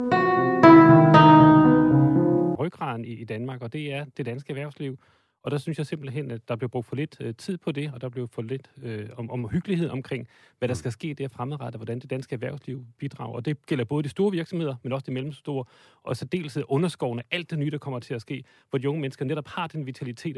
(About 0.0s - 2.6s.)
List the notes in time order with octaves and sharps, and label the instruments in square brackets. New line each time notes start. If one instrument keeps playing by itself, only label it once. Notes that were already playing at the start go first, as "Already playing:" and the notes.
Already playing: [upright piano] B3
[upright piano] F3 [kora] F#4
[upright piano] C3
[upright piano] D#3 [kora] E4
[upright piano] D#3
[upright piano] D#3 [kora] D#4
[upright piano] D2
B3
C#3
F3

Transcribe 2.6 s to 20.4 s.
ryggraden i, i Danmark, og det er det danske erhvervsliv. Og der synes jeg simpelthen, at der blev brugt for lidt øh, tid på det, og der blev for lidt øh, om, om hyggelighed omkring, hvad der mm. skal ske der fremadrettet, hvordan det danske erhvervsliv bidrager. Og det gælder både de store virksomheder, men også de mellemstore, og så dels underskovene, alt det nye, der kommer til at ske, hvor de unge mennesker netop har den vitalitet